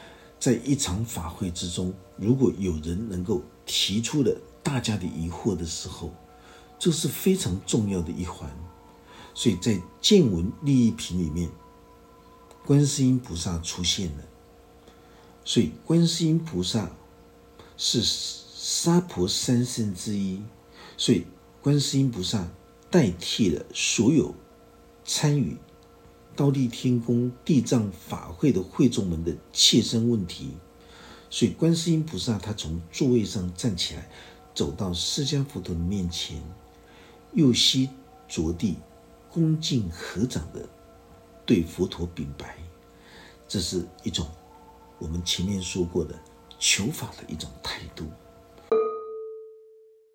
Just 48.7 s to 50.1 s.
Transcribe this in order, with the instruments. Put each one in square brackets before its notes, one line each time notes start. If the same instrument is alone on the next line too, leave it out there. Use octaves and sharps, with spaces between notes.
[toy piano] A4